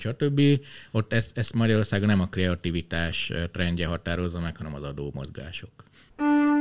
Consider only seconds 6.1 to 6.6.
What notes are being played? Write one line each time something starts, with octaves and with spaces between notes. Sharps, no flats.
D4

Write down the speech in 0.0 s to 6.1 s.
stb., ott ezt, ezt Magyarországon nem a kreativitás trendje határozza meg, hanem az adómozgások.